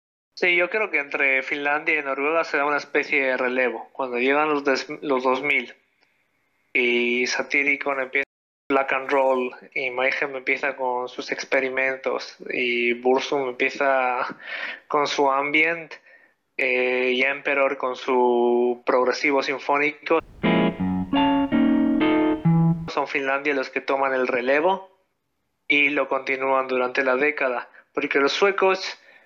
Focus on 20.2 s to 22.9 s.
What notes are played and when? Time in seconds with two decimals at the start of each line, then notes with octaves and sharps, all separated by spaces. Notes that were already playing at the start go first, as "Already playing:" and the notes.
20.43 F3 G#3 A#3 C#4 E4
20.80 F#2
21.13 C#4 C#5 F5 A5
21.52 A#3 C#4 D#4
22.01 D#4 F4 A4 D#5
22.45 E3